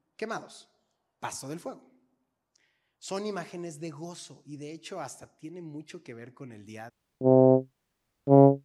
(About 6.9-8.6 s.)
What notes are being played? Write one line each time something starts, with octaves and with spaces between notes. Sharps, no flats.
C3
C#3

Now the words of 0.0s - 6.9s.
quemados. Paso del fuego. Son imágenes de gozo y de hecho hasta tiene mucho que ver con el día